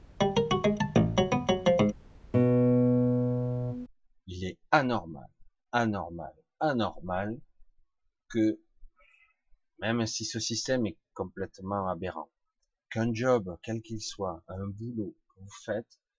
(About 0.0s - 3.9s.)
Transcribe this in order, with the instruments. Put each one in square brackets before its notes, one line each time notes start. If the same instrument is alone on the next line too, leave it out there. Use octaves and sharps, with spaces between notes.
[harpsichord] G3
A#4
F#4
G#3
A5
A1
F#3
B3
F#3
F3
G#2
[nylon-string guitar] B2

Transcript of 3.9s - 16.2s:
Il est anormal, anormal, anormal que même si ce système est complètement aberrant, qu'un job, quel qu'il soit, un boulot que vous faites,